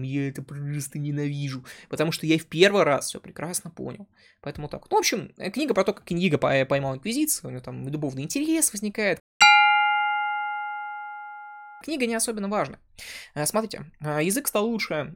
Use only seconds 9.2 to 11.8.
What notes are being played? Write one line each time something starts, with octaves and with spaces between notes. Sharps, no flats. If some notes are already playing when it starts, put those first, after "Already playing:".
G#5 F6 C7 F7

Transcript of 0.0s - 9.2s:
Я это просто ненавижу. Потому что я и в первый раз все прекрасно понял. Поэтому так. Ну, в общем, книга про то, как книга поймал инквизицию. У него там любовный интерес возникает.